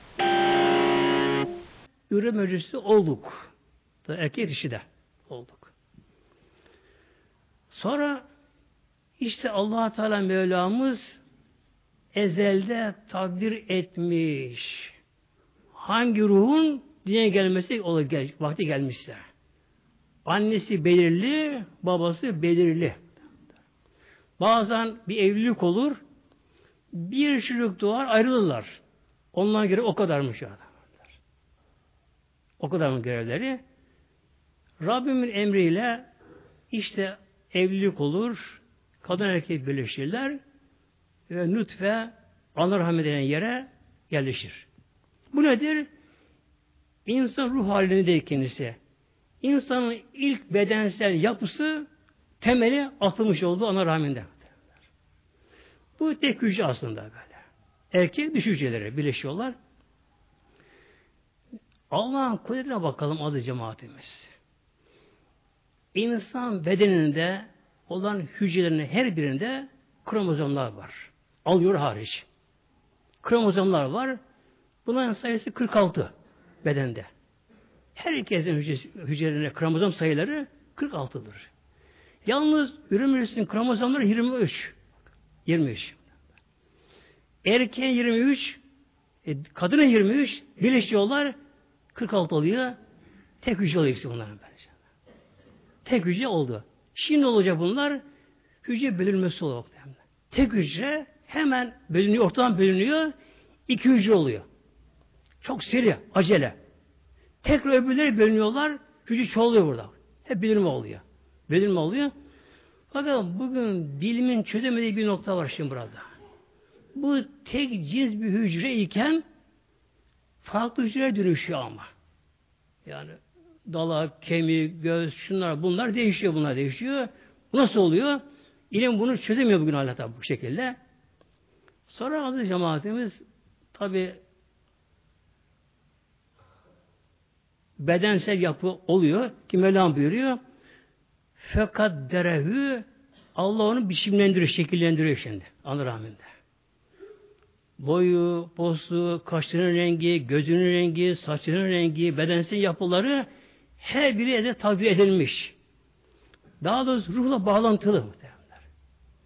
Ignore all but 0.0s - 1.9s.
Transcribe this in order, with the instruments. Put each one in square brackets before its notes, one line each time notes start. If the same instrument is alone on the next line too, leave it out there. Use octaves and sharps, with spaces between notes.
[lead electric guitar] C#3 G5 [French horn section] G3 G#3 F4